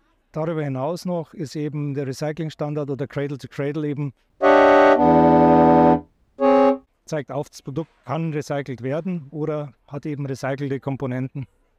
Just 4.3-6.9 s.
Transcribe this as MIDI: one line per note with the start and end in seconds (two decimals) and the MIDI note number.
4.43 4.93 62
4.43 4.93 67
4.43 4.93 73
4.43 4.93 75
4.43 4.93 76
4.43 4.93 78
4.96 5.93 40
4.96 5.93 59
4.96 5.93 62
6.41 6.69 60
6.41 6.69 68
6.41 6.69 73